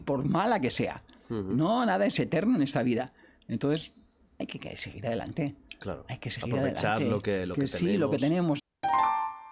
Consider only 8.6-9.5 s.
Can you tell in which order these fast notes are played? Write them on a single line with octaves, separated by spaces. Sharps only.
G5 A#5 C6 A5 D6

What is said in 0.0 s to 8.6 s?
por mala que sea. No, nada es eterno en esta vida. Entonces, hay que, que seguir adelante. Claro. Hay que seguir Aprovechar adelante. lo que- lo que sí, lo que tenemos.